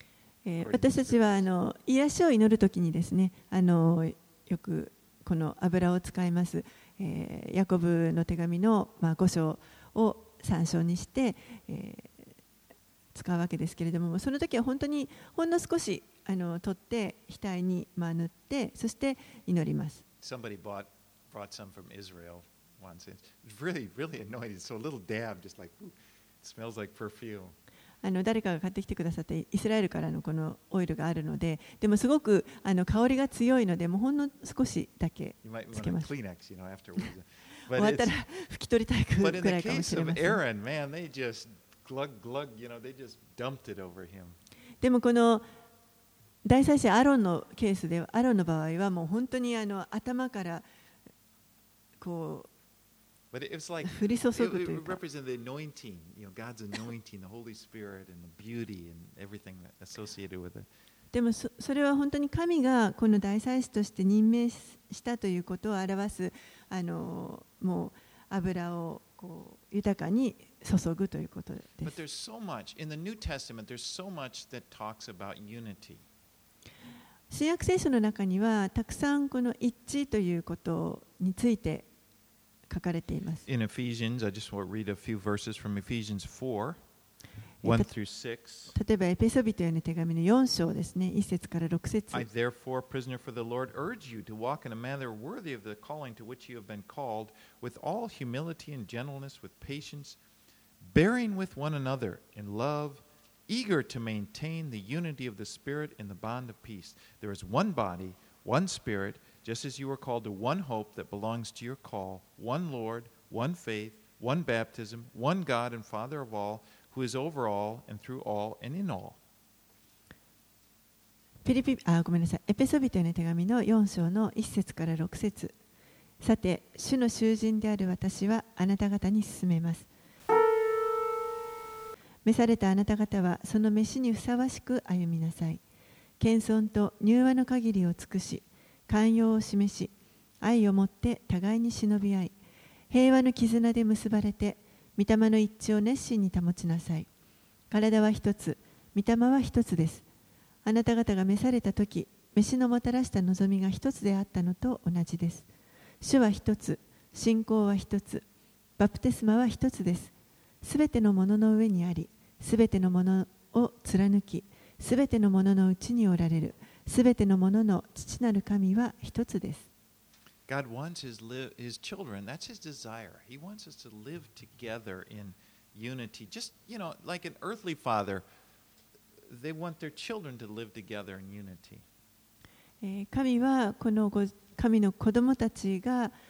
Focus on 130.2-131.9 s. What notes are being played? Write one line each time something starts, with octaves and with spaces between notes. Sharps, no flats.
A4 A#4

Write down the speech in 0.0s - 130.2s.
えー私たちはあの癒しを祈るときにですねあのよくこの油を使います、えーヤコブの手紙の、まあ、5章 を参照にして、えー 使うわけですけれどもその時は本当にほんの少しあの取って額に、まあ、塗ってそして祈ります Somebody bought brought some from Israel once. It's really, really annoying. It's so a little dab, just like ooh, it smells like perfume. あの誰かが買ってきてくださってイスラエルからのこのオイルがあるのででもすごくあの香りが強いのでもうほんの少しだけ つけました Kleenex, you know, afterwards. 終わったら拭き取りたいぐらいかもしれません.でもこの大祭司アロンのケースではアロンの場合はもう本当にあの頭からこ降り注ぐというか。でもそ,れは本当に神がこの大祭司として任命したということを表すあのもう油をこう豊かに注ぐということです。新約聖書の中にはたくさんこの一致ということについて。書かれています。In Ephesians, I just want to read a few verses from Ephesians 4, 1 through 6. 例えばエペソビトへの手紙の4章ですね、1節から6節 I therefore, prisoner for the Lord, urge you to walk in a manner worthy of the calling to which you have been called, with all humility and gentleness, with patience, bearing with one another in love, eager to maintain the unity of the Spirit in the bond of peace. There is one body, one Spirit, just as you were called to one hope that belongs to your call, one Lord, one faith, one baptism, one God and Father of all, who is over all and through all and in all. ピリピあごめんなさいエペソビトへの手紙の4章の1節から6節 さて主の囚人である私はあなた方に進めます